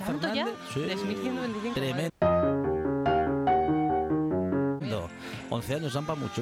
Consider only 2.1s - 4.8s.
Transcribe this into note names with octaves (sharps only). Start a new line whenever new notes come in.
F2 D#5
C#3
D#2
C#3
D#2 F5
C#3
D#2 F#5
D#3
D#2
D#3
F#2
C#3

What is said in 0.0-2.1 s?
Fernández 3125, madre